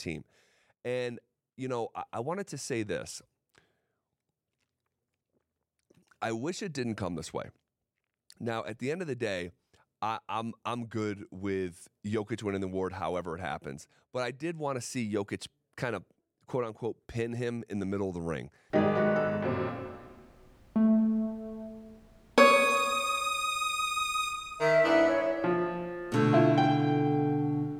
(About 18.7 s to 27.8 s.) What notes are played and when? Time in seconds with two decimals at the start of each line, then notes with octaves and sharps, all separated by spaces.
18.73 G#2 D#3 G3 G#3 G#4 D5
18.95 B3 F#4
19.16 A4
19.42 F#2 A#2 C4
20.76 A3
22.38 C#5 D#6
24.60 D#3 E5
24.84 G#2 B3 D4 E4
25.08 C#5
25.44 F3
26.12 B2 D3 A3
26.33 E4 F4
26.58 G5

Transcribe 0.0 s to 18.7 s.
team. And, you know, I-, I wanted to say this. I wish it didn't come this way. Now, at the end of the day, I, I'm I'm good with Jokic winning the award, however it happens. But I did want to see Jokic kind of quote unquote pin him in the middle of the ring.